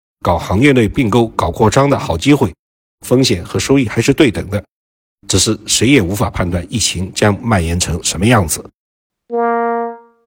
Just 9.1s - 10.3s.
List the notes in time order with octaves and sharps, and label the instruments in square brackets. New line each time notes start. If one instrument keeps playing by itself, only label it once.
[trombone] A#3